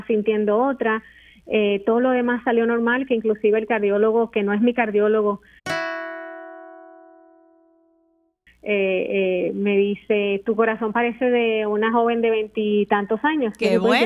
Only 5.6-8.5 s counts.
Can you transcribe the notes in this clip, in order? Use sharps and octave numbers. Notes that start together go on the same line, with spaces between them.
E4 F#4